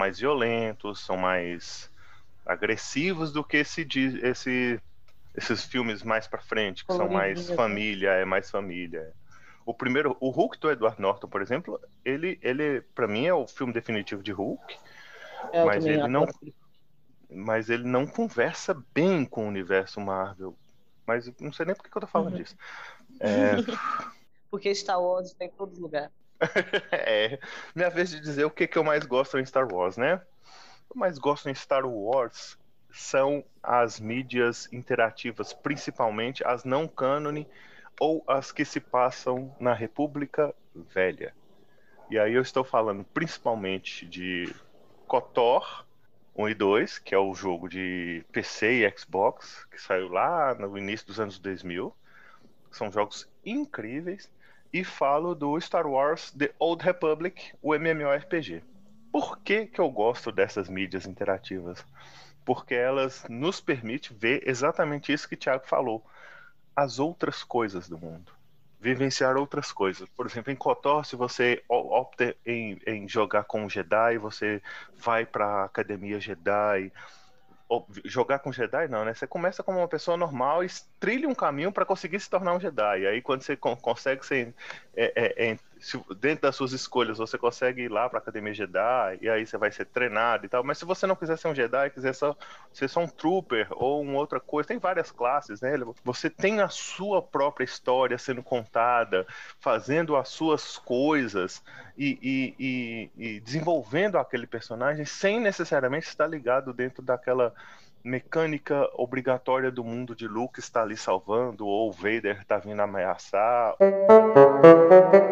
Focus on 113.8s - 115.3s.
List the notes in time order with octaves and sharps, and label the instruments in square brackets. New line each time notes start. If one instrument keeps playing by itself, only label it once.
[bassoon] G3
A3
C#3
E3
F#3
G3